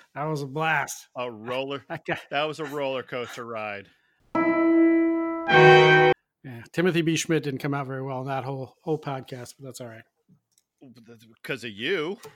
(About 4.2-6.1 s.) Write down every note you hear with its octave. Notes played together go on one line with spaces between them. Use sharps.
E4
D#3 F#4 B4 G5